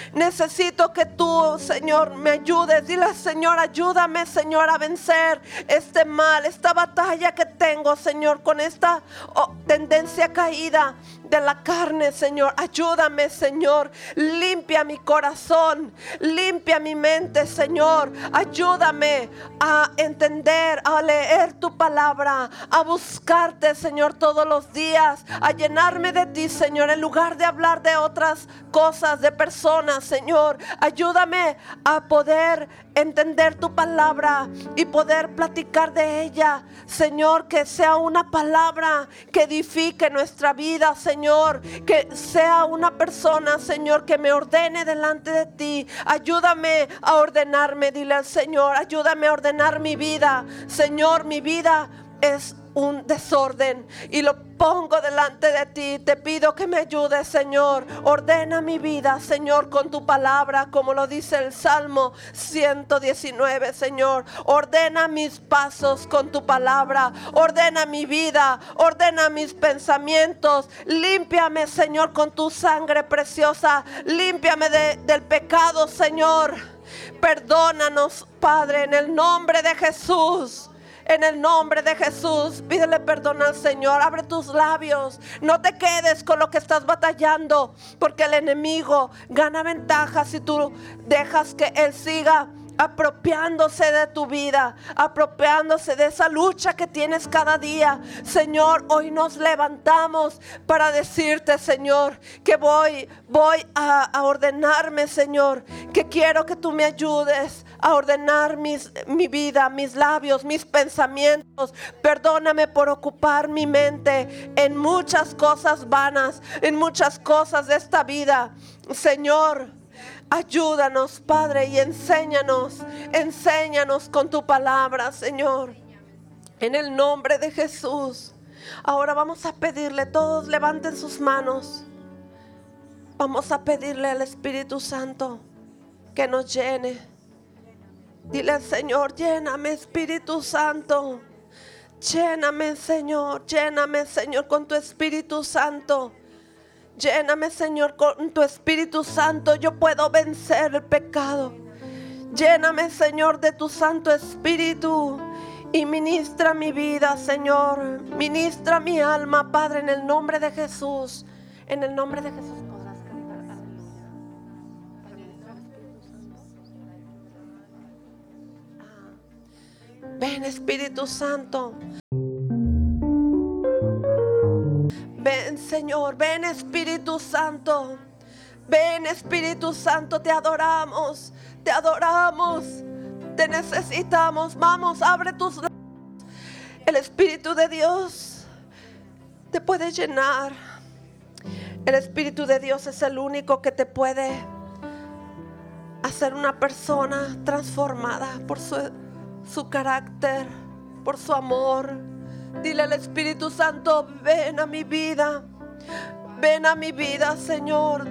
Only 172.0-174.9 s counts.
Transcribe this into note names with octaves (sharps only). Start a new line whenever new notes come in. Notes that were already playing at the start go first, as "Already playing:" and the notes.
C3
A#3
D#2
G1
D4
F#4
C5
A2
C#5
A#4
G#2
D3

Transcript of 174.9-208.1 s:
Ven Señor. Ven Espíritu Santo. Ven Espíritu Santo. Te adoramos. Te adoramos. Te necesitamos. Vamos, abre tus labios. El Espíritu de Dios te puede llenar. El Espíritu de Dios es el único que te puede hacer una persona transformada por su, su carácter, por su amor. Dile al Espíritu Santo, ven a mi vida. Ven a mi vida, Señor.